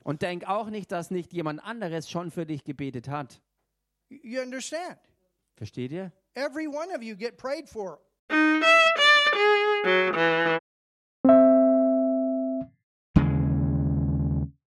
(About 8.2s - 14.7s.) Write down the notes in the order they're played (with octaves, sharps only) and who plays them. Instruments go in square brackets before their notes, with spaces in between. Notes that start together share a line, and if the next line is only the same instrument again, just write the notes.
[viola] D#4
E5
D5
G#4
F#3
E3
[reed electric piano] C4 E5
[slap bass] D#2 C#3 E3 G#3